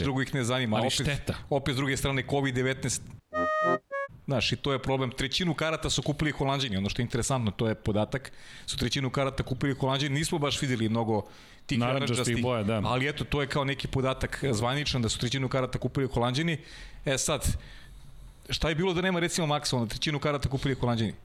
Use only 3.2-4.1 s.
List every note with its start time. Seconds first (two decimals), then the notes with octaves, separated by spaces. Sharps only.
3.33 F2 D#5
3.63 C3 F3
3.92 C#5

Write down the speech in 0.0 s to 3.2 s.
niš drugo ih ne zanima. Ali opet, šteta. Opet s druge strane COVID-19